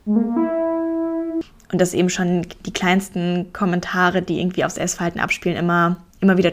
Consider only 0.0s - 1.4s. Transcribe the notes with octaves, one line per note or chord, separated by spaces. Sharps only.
G#3
A#3
A#3
E4